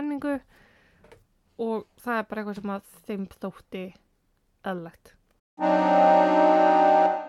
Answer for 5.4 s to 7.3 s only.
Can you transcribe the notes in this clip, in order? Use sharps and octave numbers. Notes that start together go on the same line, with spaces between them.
F#3 C4 D4 D#4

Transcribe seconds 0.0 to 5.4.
menningu og það er bara eitthvað sem að þeim þótti eðlegt.